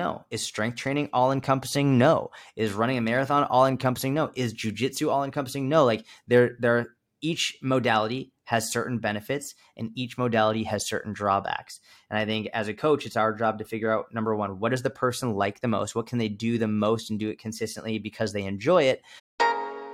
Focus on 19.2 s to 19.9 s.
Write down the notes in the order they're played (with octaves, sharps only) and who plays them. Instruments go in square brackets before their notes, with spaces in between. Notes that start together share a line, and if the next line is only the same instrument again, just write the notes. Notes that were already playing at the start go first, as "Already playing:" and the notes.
[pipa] C#3 A#3 A#4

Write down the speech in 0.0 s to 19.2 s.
No. Is strength training all encompassing? No. Is running a marathon all encompassing? No. Is jujitsu all encompassing? No. Like there, there, each modality has certain benefits and each modality has certain drawbacks. And I think as a coach, it's our job to figure out number one, what does the person like the most? What can they do the most and do it consistently because they enjoy it?